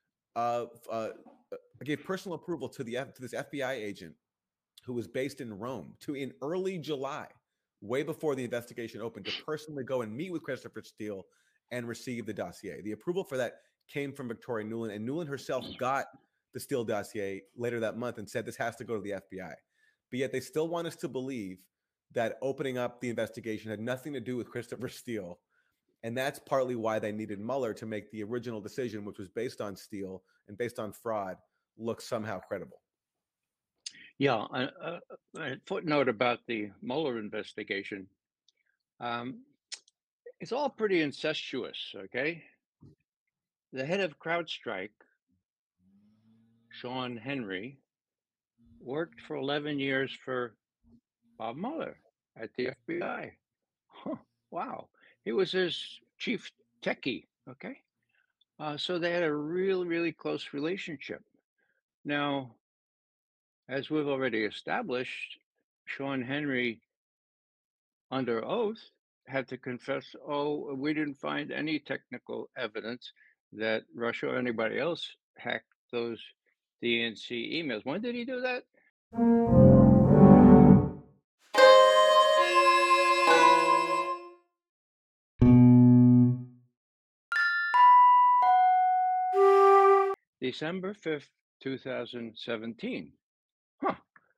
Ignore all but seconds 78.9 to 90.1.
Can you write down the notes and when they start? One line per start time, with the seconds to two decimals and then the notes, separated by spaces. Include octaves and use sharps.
79.14 A#3
79.51 F1 G2 F3
80.03 C#2 G2 D3 F#3 G3 B3
81.54 G#3 C5 C#5 D#5 C6
82.40 F4 E7
83.27 E3 B4
85.42 B2
87.32 F6 A6
87.74 B5
88.42 F#5
89.34 G4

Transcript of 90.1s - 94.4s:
December 5th, 2017. Huh.